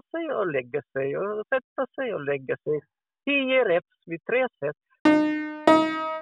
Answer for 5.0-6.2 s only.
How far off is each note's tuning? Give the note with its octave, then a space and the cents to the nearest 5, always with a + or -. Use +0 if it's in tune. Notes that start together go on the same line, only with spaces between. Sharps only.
D#4 -40
D#4 +30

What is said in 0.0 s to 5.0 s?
sig och lägga sig och sätta sig och lägga sig. Tio reps vid tre set.